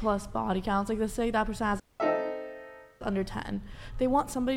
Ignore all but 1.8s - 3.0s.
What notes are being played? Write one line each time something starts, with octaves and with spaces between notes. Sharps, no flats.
C4 D#4 A4 E5